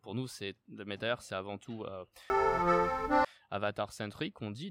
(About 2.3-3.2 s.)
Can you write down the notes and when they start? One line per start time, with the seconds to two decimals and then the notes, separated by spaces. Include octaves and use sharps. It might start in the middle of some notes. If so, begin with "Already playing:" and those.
Already playing: C3 A4
2.52 F3
2.66 A4
2.81 C4
3.09 C4 D4